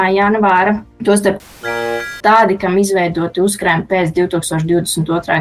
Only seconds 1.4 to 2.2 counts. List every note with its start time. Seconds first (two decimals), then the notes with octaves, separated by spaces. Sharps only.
1.63 A#2 F6 G#6 B6 D7
2.00 F6 G#6 B6 D7